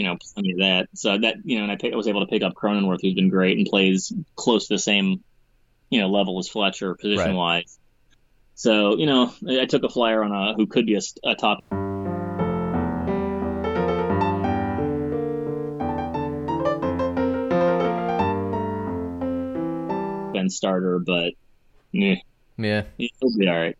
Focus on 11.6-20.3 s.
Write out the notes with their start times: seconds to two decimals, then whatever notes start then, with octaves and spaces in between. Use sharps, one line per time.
11.71 G2
12.05 F3
12.39 F1 A4
12.74 E2
13.07 G3
13.42 E2
13.64 A4
13.75 F3 A#4
13.88 A4
13.99 A#4
14.10 G2
14.21 A5
14.44 E2 G5
14.78 D3
15.12 A#3
15.46 D3
15.80 E2 G5
15.89 A5
15.98 G5
16.14 D3 A5
16.48 E3 A#5
16.60 C5
16.65 D5
16.82 F2 C5
16.99 C5
17.17 C4 A#4
17.34 A#4
17.51 F3 C5
17.61 C5
17.68 A#4
17.80 A4
17.84 A#3 A#4
17.98 F5
18.08 G5
18.19 G2 A5
18.53 A3 A#5
18.87 F2
19.21 C4
19.55 E3
19.89 G3 A5